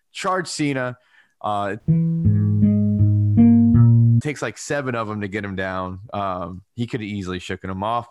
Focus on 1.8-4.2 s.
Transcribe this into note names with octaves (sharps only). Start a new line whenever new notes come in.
E3
G#2
G#3
G#2
A#3
A#2